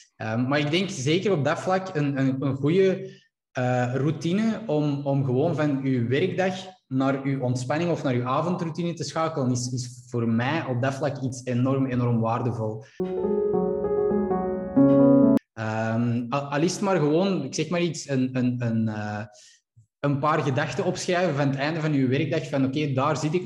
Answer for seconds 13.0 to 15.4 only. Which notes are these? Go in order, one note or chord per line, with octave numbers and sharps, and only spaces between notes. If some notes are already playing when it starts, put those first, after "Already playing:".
Already playing: F#3 F#4
A4
G#3 G#4
F#3 F#4
G#4
F#4
G#3 G#4
F#3 F#4
C#3 C#4
C#4
B3
A3